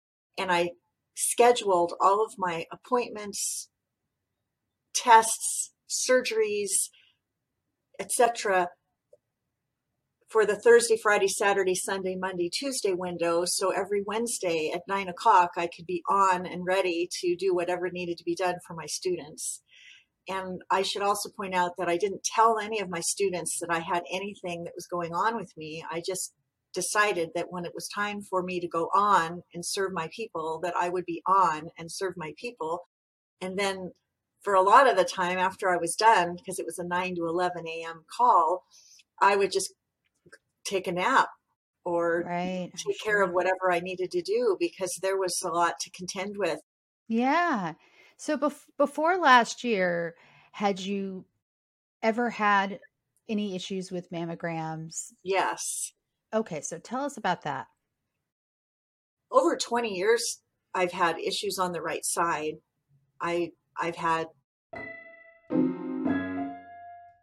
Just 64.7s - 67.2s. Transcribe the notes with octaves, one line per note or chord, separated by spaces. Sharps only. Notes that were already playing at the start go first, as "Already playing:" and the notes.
E5 B6
F3 F#3 C4 D#4
F#2 E5 G#6
F5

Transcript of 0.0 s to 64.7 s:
And I scheduled all of my appointments, tests, surgeries, etc. for the Thursday, Friday, Saturday, Sunday, Monday, Tuesday window. So every Wednesday at nine o'clock, I could be on and ready to do whatever needed to be done for my students. And I should also point out that I didn't tell any of my students that I had anything that was going on with me. I just decided that when it was time for me to go on and serve my people, that I would be on and serve my people. And then for a lot of the time after I was done, because it was a 9 to 11 a.m. call, I would just take a nap or right. take care of whatever I needed to do because there was a lot to contend with. Yeah. So bef- before last year, had you ever had any issues with mammograms? Yes. Okay, so tell us about that. Over 20 years, I've had issues on the right side. I I've had